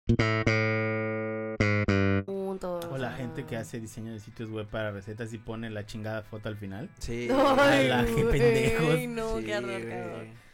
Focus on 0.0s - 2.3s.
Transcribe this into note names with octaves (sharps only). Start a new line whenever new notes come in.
A#2
A2
A2
G#2
G2